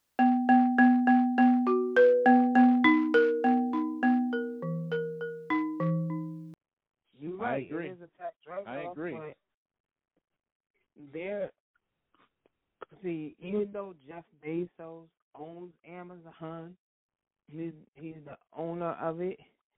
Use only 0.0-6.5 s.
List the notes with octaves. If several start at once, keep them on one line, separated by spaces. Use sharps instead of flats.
B3
B3
B3
B3
B3
F#4
B4
B3
B3
D#4
A#4
B3
D#4
B3
A#4
E3
A#4
A#4
D#4
E3
D#4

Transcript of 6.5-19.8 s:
You're I right. agree. It is a tax write-off. I agree. There, see, even though Jeff Bezos owns Amazon, he's he's the owner of it.